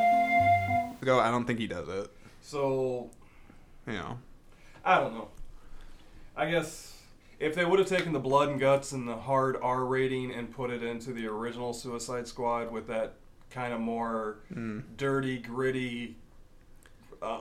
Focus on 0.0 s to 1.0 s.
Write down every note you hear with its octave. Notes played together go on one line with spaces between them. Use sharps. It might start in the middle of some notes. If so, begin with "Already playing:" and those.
Already playing: A3 F5
C4
G2
B3